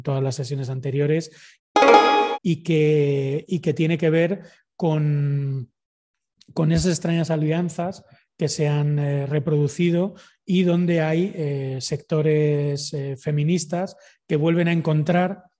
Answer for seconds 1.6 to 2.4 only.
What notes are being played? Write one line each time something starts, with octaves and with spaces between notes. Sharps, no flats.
G#4
C#4
A#3
G#4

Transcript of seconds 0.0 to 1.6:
todas las sesiones anteriores,